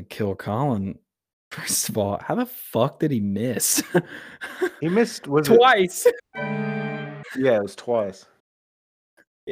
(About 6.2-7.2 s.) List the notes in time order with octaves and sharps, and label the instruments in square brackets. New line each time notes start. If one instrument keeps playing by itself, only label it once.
[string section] D3 G#3 [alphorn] A3 [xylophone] D5 B5 B6 [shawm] G5